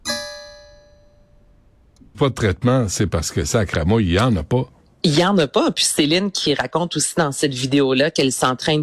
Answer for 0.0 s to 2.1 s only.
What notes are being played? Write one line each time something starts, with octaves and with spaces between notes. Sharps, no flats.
D5 G#5 B5 D#6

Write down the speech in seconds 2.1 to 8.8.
pas de traitement, c'est parce que sacrément, il y en a pas. Il y en a pas. Puis Céline qui raconte aussi dans cette vidéo-là qu'elle s'entraîne